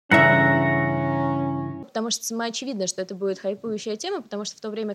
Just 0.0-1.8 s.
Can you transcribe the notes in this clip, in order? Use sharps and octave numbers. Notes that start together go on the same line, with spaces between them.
G2 C#3 E3 C#4 E5 F#5 A#5